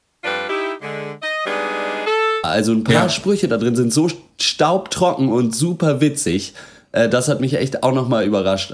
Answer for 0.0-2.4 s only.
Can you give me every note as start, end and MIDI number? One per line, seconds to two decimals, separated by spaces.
0.24 0.48 41
0.24 0.48 55
0.24 0.48 62
0.24 0.48 65
0.24 0.48 71
0.49 0.72 63
0.49 0.72 64
0.49 0.72 67
0.81 1.11 50
0.81 1.11 56
1.22 1.42 75
1.46 2.01 55
1.46 2.01 56
1.46 2.01 59
1.46 2.01 62
1.46 2.01 63
1.46 2.01 68
2.06 2.39 69